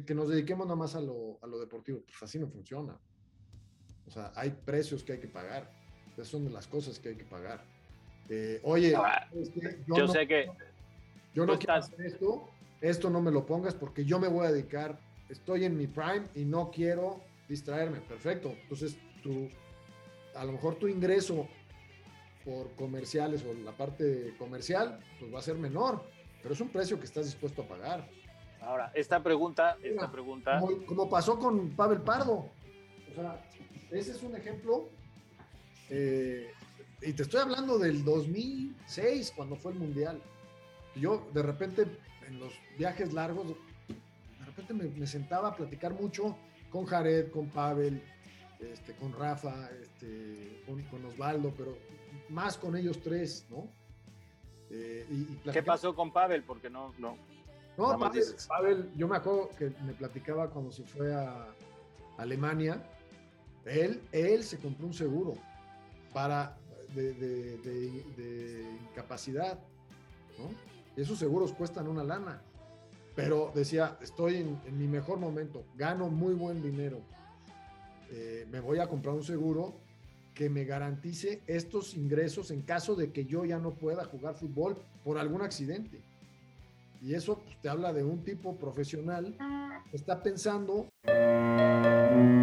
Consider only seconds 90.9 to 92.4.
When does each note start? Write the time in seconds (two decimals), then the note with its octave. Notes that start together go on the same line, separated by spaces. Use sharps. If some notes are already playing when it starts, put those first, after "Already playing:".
91.08 A#2 D5
91.58 D#5
91.84 D5
92.09 B2